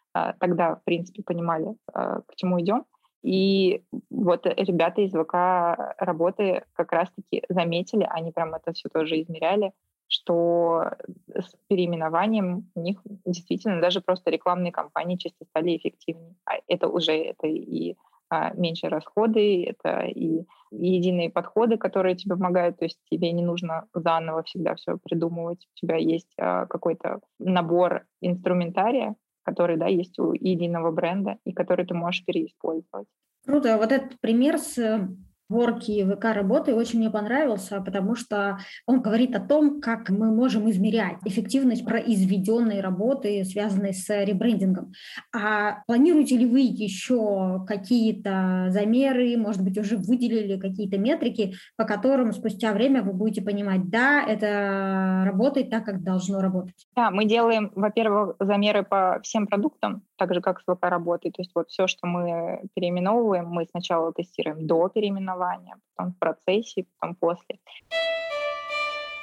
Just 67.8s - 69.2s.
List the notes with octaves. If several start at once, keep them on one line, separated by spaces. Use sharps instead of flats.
E5
D5
D5